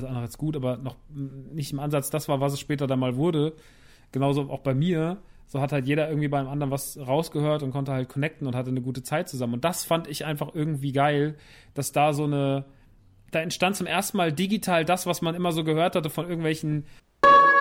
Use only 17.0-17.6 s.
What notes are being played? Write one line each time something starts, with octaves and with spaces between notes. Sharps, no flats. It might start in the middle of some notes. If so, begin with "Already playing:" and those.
C#5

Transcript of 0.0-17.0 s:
andere als gut, aber noch nicht im Ansatz das war, was es später dann mal wurde, genauso auch bei mir, so hat halt jeder irgendwie beim anderen was rausgehört und konnte halt connecten und hatte eine gute Zeit zusammen. Und das fand ich einfach irgendwie geil, dass da so eine, da entstand zum ersten Mal digital das, was man immer so gehört hatte von irgendwelchen